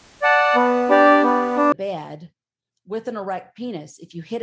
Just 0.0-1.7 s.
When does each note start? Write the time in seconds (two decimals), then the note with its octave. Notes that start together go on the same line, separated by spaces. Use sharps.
0.22 D5 F#5 A5
0.55 B3
0.89 D4 G4 D5
1.23 B3
1.57 D4